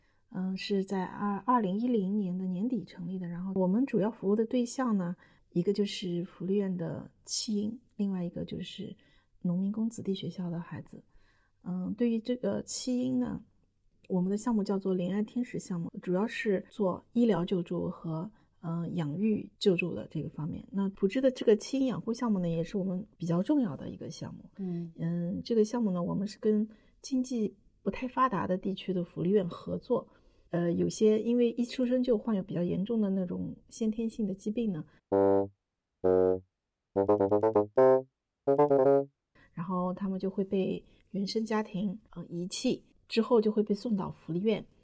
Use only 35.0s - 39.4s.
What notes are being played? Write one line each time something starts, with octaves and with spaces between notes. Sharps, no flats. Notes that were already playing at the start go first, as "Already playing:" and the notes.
G2
F#2
G2
G#2
G2
G#2
A2
G#2
C3
C#3
D3
C#3
C3
C#3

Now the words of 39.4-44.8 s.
然后他们就会被原生家庭呃遗弃，之后就会被送到福利院，